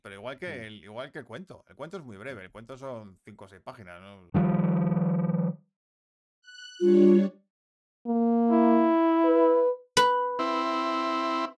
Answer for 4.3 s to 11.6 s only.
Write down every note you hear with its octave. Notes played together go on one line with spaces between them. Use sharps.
D#3 F3 G3
F#6
G3 D4 F4 C#5
A#3
E4
B4
B4
C4 E4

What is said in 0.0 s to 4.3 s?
Pero igual que, mm. el, igual que el cuento. El cuento es muy breve. El cuento son 5 o 6 páginas, ¿no?